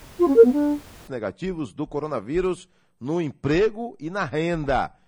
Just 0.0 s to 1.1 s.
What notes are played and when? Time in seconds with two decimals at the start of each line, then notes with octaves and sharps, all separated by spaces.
0.19 F4
0.27 C#4
0.36 A#4
0.44 B3
0.52 D4